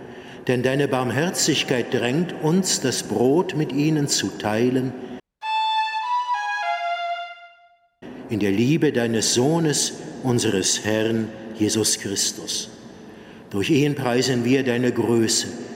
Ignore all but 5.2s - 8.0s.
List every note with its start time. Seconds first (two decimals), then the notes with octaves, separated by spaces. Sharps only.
5.43 A5
6.03 B5
6.34 G#5
6.63 F5